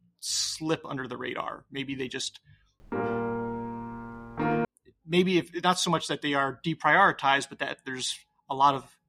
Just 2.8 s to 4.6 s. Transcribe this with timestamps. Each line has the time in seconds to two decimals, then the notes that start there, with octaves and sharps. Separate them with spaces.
2.92 A#2 G3 A#3
4.37 D#3 A#3 F4